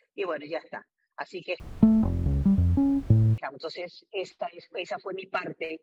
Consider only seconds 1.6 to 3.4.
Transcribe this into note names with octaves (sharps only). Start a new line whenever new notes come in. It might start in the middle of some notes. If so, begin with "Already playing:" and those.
A3
F1
C#2
G3
F2
C#4
A2